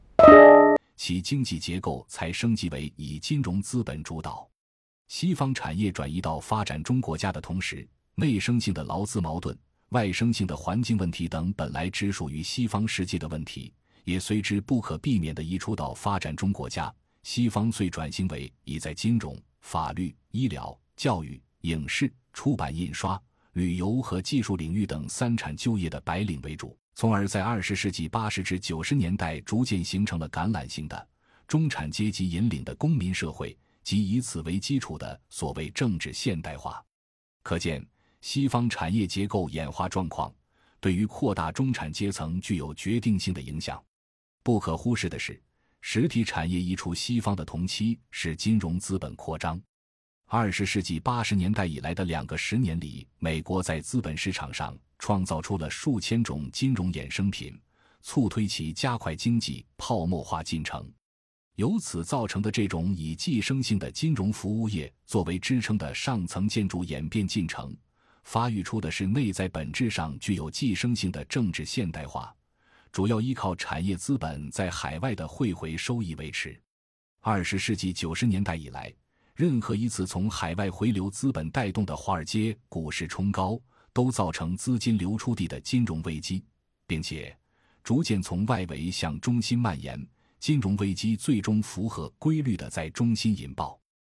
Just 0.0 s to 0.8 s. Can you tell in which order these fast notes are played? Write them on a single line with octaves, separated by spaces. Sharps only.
E5 D#5 D4 G#4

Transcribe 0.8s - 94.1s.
其经济结构才升级为以金融资本主导。西方产业转移到发展中国家的同时，内生性的劳资矛盾、外生性的环境问题等本来只属于西方世界的问题，也随之不可避免地移出到发展中国家。西方遂转型为以在金融、法律、医疗、教育、影视、出版、印刷。旅游和技术领域等三产就业的白领为主，从而在二十世纪八十至九十年代逐渐形成了橄榄型的中产阶级引领的公民社会及以此为基础的所谓政治现代化。可见，西方产业结构演化状况对于扩大中产阶层具有决定性的影响。不可忽视的是，实体产业移出西方的同期是金融资本扩张。二十世纪八十年代以来的两个十年里，美国在资本市场上创造出了数千种金融衍生品，促推其加快经济泡沫化进程。由此造成的这种以寄生性的金融服务业作为支撑的上层建筑演变进程，发育出的是内在本质上具有寄生性的政治现代化，主要依靠产业资本在海外的汇回收益维持。二十世纪九十年代以来。任何一次从海外回流资本带动的华尔街股市冲高，都造成资金流出地的金融危机，并且逐渐从外围向中心蔓延。金融危机最终符合规律的在中心引爆。